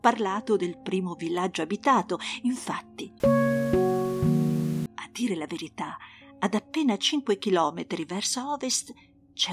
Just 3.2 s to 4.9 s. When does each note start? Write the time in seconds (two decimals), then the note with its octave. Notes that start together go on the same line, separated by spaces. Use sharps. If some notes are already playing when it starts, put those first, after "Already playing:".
3.24 C#3 A#3 C#5
3.73 F#4
4.22 D#3 F#3 A#3